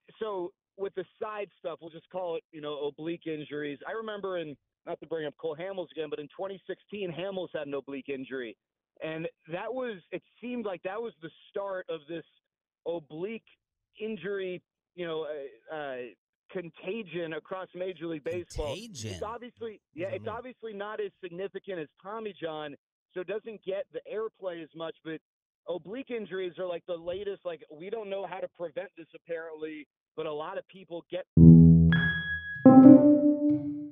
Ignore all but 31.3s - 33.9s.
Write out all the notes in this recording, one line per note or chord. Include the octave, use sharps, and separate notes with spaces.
E2
G#6
C4
D4